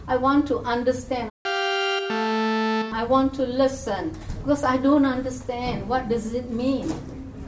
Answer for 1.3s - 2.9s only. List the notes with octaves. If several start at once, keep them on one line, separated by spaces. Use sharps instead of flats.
G4 F5
A3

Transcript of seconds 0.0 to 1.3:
I want to understand.